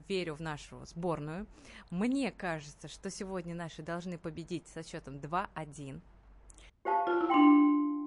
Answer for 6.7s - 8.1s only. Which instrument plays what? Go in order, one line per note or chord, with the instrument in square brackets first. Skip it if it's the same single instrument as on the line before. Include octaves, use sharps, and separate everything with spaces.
[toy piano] G4 C5 F5 A5
[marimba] F4 [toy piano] C5
[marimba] E4
[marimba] D4 [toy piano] G5 C6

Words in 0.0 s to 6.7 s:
верю в нашу сборную. Мне кажется, что сегодня наши должны победить со счетом 2-1.